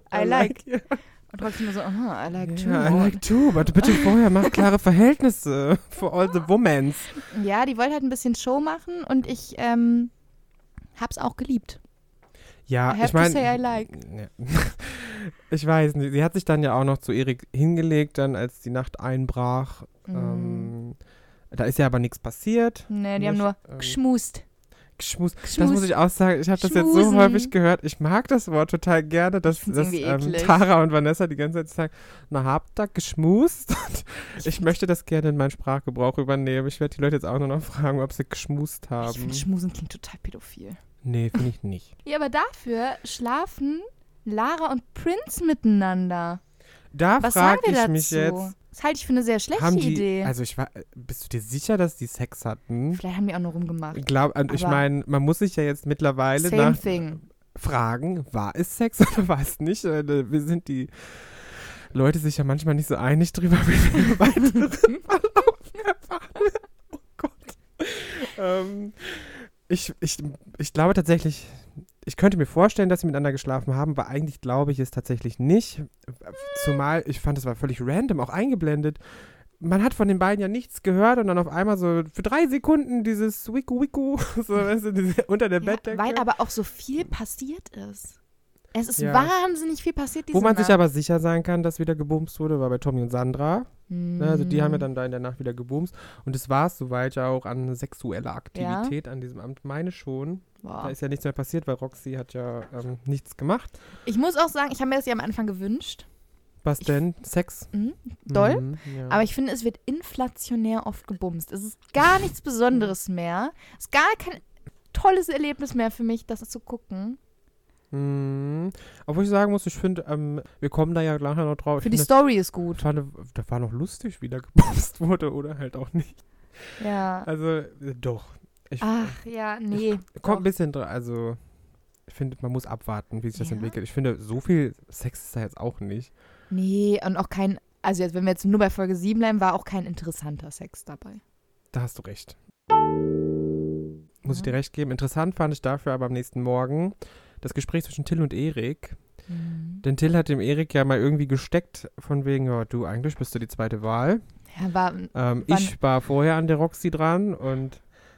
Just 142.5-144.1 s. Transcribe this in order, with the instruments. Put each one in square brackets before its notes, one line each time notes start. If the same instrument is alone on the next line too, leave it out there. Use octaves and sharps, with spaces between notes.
[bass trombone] D#2 [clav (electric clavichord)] A4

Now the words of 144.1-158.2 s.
Muss ich Ja. dir recht geben. Interessant fand ich dafür aber am nächsten Morgen das Gespräch zwischen Till und Erik. Mhm. Denn Till hat dem Erik ja mal irgendwie gesteckt, von wegen, ja, du, eigentlich bist du die zweite Wahl. Ja, war, Ähm, ich war vorher an der Roxy dran und